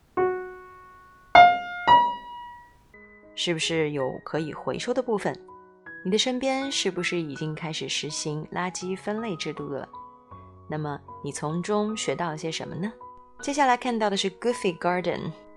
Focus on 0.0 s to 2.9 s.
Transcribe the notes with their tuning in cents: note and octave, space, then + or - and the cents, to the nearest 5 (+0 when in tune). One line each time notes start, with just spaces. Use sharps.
F#4 -10
F5 +25
B5 -45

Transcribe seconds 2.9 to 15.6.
是不是有可以回收的部分？你的身边是不是已经开始实行垃圾分类制度了？那么你从中学到了些什么呢？接下来看到的是 Goofy Garden，